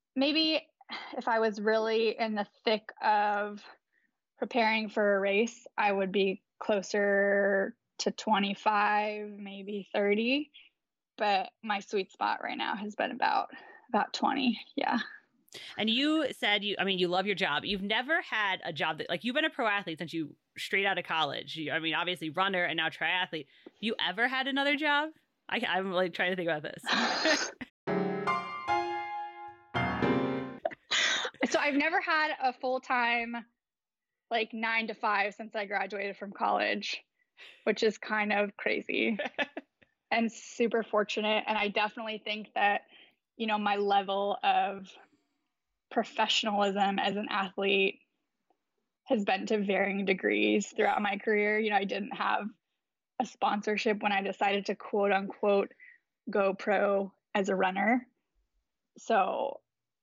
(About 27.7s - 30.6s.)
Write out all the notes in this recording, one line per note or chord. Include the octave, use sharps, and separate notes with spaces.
D3 F#3 G#3 E4 G4
F5 C6 D6
F4 F5 G#5
E1 F#2 B2 F5 G7
C#3 G3 A#3 C4 F4 A#4